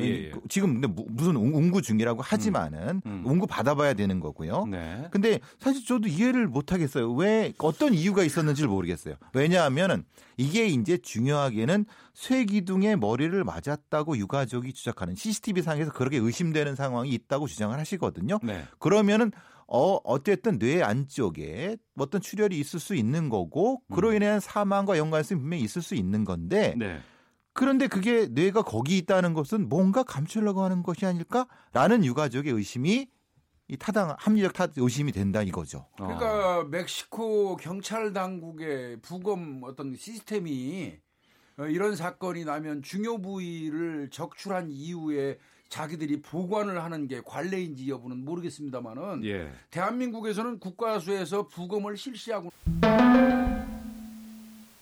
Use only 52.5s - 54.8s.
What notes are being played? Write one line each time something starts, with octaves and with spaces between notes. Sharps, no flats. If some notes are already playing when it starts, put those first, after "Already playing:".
E3
A3
B3
C4
B3
A3